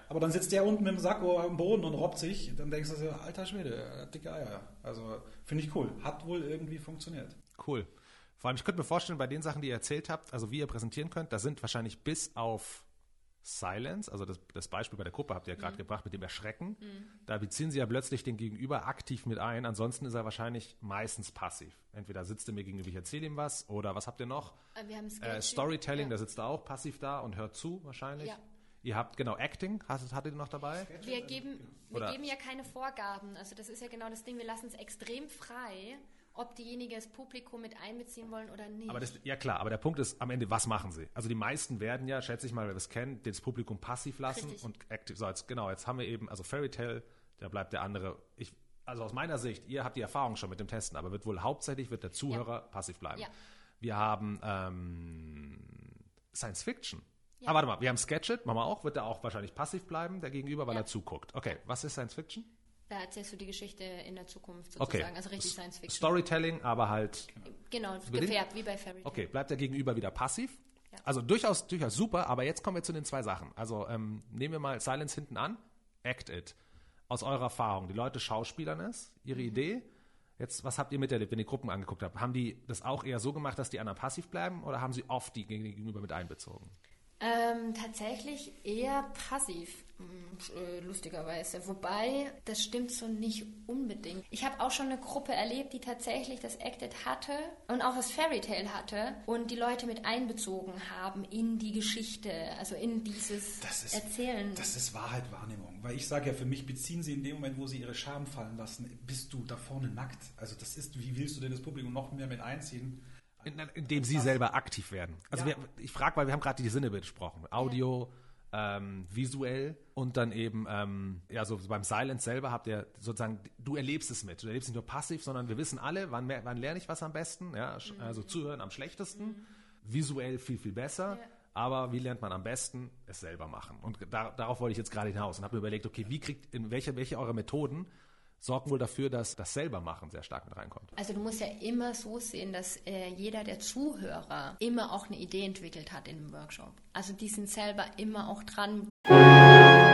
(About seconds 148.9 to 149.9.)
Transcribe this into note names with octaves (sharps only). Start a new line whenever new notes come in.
F2 C#3 F#4 G#5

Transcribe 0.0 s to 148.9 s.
Aber dann sitzt der unten mit dem Sakko am Boden und robbt sich, dann denkst du so, alter Schwede, hat dicke Eier. Also finde ich cool. Hat wohl irgendwie funktioniert. Cool. Vor allem, ich könnte mir vorstellen, bei den Sachen, die ihr erzählt habt, also wie ihr präsentieren könnt, da sind wahrscheinlich bis auf Silence, also das, das Beispiel bei der Gruppe habt ihr ja gerade gebracht mit dem Erschrecken, da beziehen sie ja plötzlich den Gegenüber aktiv mit ein, ansonsten ist er wahrscheinlich meistens passiv. Entweder sitzt er mir gegenüber, ich erzähle ihm was, oder was habt ihr noch? Äh, wir haben Äh. Storytelling, Ja. da sitzt er auch passiv da und hört zu wahrscheinlich. Ja. Ihr habt, genau, Acting, hattet, hattet ihr noch dabei? Wir geben, wir Oder- geben ja keine Vorgaben. Also das ist ja genau das Ding. Wir lassen es extrem frei, ob diejenigen das Publikum mit einbeziehen wollen oder nicht. Aber das, ja klar, aber der Punkt ist am Ende, was machen sie? Also die meisten werden ja, schätze ich mal, wer das kennt, das Publikum passiv lassen Richtig. und aktiv. So, jetzt, genau, jetzt haben wir eben, also Fairy Tale, da bleibt der andere. Ich, also aus meiner Sicht, ihr habt die Erfahrung schon mit dem Testen, aber wird wohl hauptsächlich wird der Zuhörer passiv bleiben. Ja. Wir haben ähm, Science Fiction. Ja. Ah, warte mal, wir haben Sketch It, machen wir auch, wird er auch wahrscheinlich passiv bleiben, der Gegenüber, weil Ja. er zuguckt. Okay, was ist Science Fiction? Da erzählst du die Geschichte in der Zukunft sozusagen, Okay. also richtig Science Fiction. Storytelling, aber halt Genau, Bedingt- gefärbt, wie bei Fairy Tail. Okay, bleibt der Gegenüber wieder passiv? Ja. Also durchaus, durchaus super, aber jetzt kommen wir zu den zwei Sachen. Also ähm, nehmen wir mal Silence hinten an, Act It. Aus eurer Erfahrung, die Leute schauspielern es, ihre Mhm. Idee. Jetzt, was habt ihr miterlebt, wenn ihr Gruppen angeguckt habt? Haben die das auch eher so gemacht, dass die anderen passiv bleiben oder haben sie oft die Gegenüber mit einbezogen? Ähm, tatsächlich eher passiv, mh, äh, lustigerweise. Wobei, das stimmt so nicht unbedingt. Ich habe auch schon eine Gruppe erlebt, die tatsächlich das Acted hatte und auch das Fairy Tale hatte und die Leute mit einbezogen haben in die Geschichte, also in dieses Das ist, Erzählen. Das ist Wahrheit, Wahrnehmung. Weil ich sage ja, für mich beziehen sie in dem Moment, wo sie ihre Scham fallen lassen, bist du da vorne nackt. Also das ist, wie willst du denn das Publikum noch mehr mit einziehen? In, indem sie selber aktiv werden. Also Ja. wir, ich frage, weil wir haben gerade die Sinne besprochen. Audio, ähm, visuell und dann eben, ähm, ja, so beim Silence selber habt ihr sozusagen, du erlebst es mit. Du erlebst nicht nur passiv, sondern wir wissen alle, wann, wann lerne ich was am besten. Ja, sch- also zuhören am schlechtesten, visuell viel, viel besser. Aber wie lernt man am besten? Es selber machen. Und da, darauf wollte ich jetzt gerade hinaus und habe mir überlegt, okay, wie kriegt, in welche, welche eurer Methoden sorgen wohl dafür, dass das selber machen sehr stark mit reinkommt? Also du musst ja immer so sehen, dass äh, jeder der Zuhörer immer auch eine Idee entwickelt hat in dem Workshop. Also die sind selber immer auch dran.